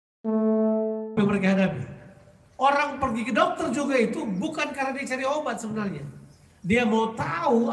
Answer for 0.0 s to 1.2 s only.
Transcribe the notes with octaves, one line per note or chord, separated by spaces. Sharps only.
A3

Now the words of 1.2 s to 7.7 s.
yang mereka hadapi. Orang pergi ke dokter juga itu bukan karena dia cari obat sebenarnya. Dia mau tahu